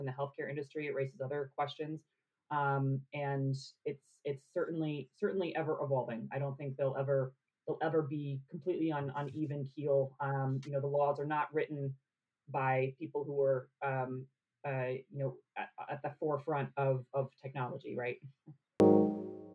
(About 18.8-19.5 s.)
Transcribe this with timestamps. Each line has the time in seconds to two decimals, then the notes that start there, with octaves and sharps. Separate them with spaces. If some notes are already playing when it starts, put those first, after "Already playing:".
Already playing: G#2 D#3 F#3